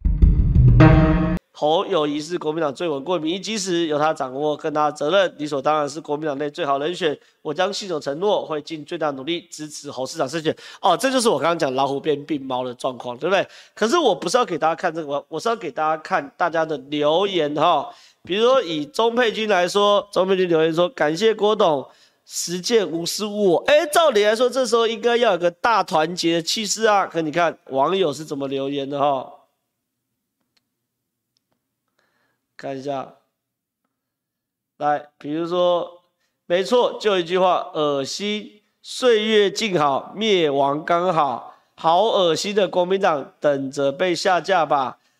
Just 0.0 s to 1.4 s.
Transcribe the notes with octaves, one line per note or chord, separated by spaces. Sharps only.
D#3
D#3
C#3
B2
C#3
D#3
F3